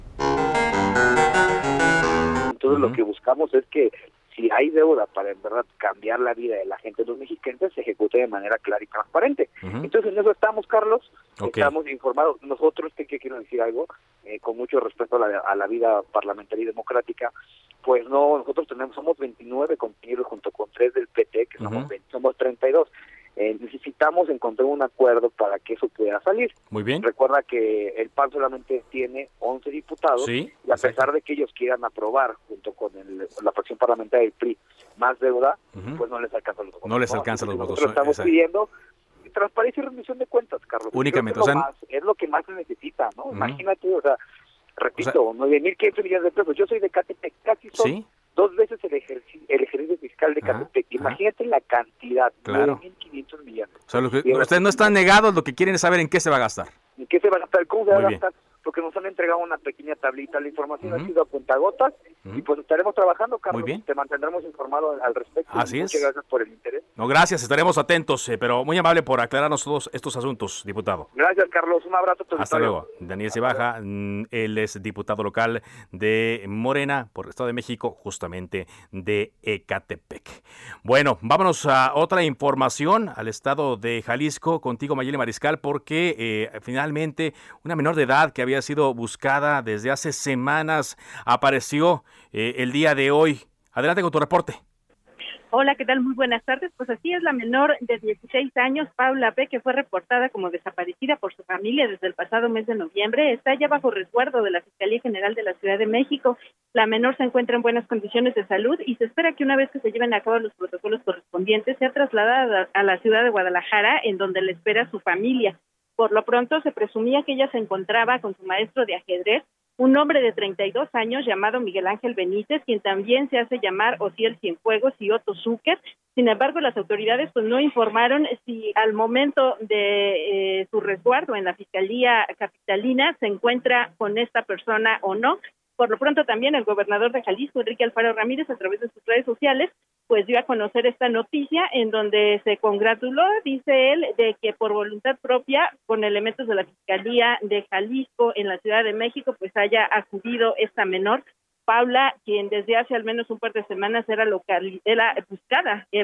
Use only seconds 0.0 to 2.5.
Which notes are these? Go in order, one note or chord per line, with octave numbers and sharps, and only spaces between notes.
C#2
D#3
A#3
G2
B2
D#3
F#3
D#3
C#3
E3
E2
C3